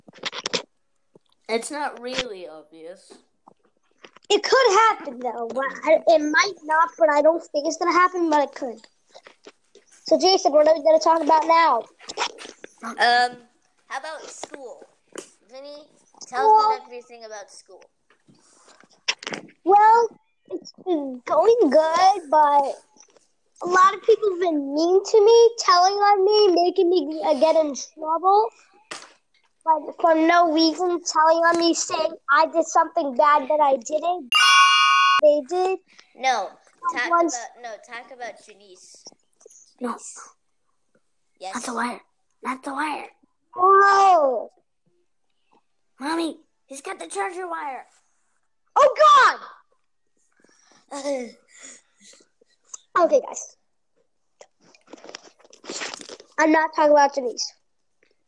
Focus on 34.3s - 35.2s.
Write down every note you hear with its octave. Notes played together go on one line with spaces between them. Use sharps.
C#6 D#6 F#6 D7 F7